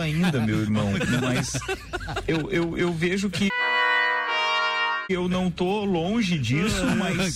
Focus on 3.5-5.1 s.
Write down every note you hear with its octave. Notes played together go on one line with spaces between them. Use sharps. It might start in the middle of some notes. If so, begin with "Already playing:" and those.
Already playing: B4
A#3 D#4 F#4
G#3 D#4 F#4 A#4
A#4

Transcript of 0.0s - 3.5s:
ainda, meu irmão, mas eu, eu, eu vejo que